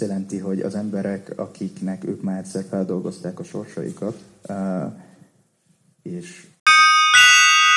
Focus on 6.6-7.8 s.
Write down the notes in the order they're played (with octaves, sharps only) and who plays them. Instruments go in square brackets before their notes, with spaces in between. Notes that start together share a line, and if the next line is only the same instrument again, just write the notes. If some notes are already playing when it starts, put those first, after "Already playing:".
[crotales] D#6 G6 C#7 D#7
F#6 B6 E7 F7